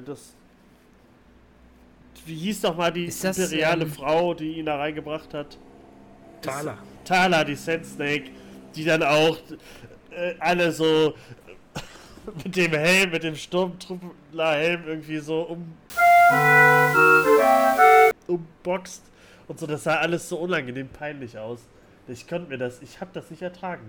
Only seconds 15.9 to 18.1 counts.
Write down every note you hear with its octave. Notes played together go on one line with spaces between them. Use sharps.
F5
D3 C4 B4
D#3 D#4 F#4 E6 F6
D4 A4 C5
A#3 C4 C#5 E5 G5
G4 A4 F5 F#5